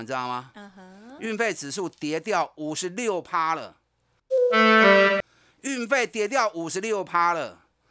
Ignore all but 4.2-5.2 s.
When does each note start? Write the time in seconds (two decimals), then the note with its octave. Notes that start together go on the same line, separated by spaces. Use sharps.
4.31 C5
4.38 B4
4.52 A3 A4
4.81 G3 G4 D5